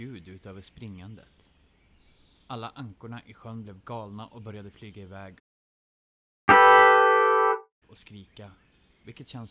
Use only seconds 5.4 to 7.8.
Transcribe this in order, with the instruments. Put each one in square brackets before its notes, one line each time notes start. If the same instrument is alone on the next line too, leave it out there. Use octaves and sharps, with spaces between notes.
[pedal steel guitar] G4 A4 B4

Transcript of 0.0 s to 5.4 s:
ljud utöver springandet. Alla ankorna i sjön blev galna och började flyga iväg